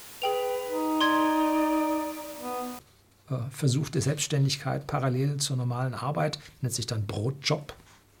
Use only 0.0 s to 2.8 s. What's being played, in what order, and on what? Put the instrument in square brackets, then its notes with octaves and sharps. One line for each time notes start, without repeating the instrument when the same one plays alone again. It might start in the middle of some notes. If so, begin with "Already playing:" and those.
[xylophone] G#4 G5 F7 [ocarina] B4
[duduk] D#4
[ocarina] D5 [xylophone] C6 G#6
[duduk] B3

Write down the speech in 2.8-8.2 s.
äh, versuchte Selbstständigkeit parallel zur normalen Arbeit, nennt sich dann Brotjob,